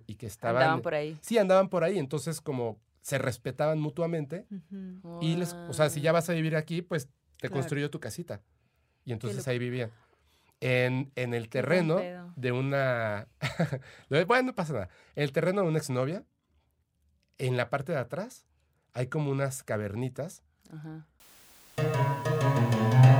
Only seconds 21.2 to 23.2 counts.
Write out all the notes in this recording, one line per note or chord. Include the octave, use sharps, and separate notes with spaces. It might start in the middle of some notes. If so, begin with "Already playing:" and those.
D#3
C#3
D#3
C#3
A#2
A2
C3
C#3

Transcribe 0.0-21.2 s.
y que estaban... Andaban por ahí. Sí, andaban por ahí, entonces como se respetaban mutuamente Ujú. y les, o sea, si ya vas a vivir aquí, pues te Claro. construyó tu casita. Y entonces ahí vivían. En, en el terreno de una... bueno, no pasa nada. En el terreno de una exnovia, en la parte de atrás, hay como unas cavernitas Ajá.